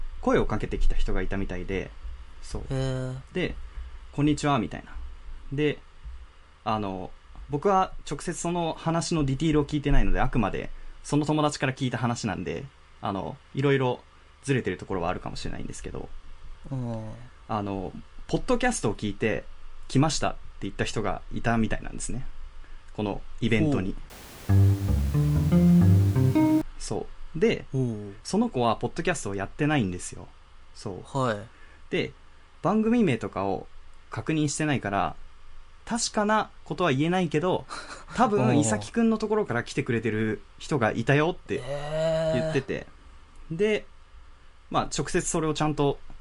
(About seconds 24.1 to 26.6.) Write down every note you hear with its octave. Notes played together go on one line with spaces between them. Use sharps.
G2
C#2
D3
E2
F3
G2
C3
D#4